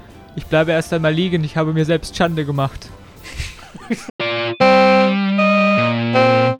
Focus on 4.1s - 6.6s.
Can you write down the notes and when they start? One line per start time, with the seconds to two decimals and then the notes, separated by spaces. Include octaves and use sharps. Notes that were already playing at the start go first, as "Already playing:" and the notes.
4.21 F4 D5
4.61 G3 C4
5.38 D#5
5.78 A#2
6.14 C4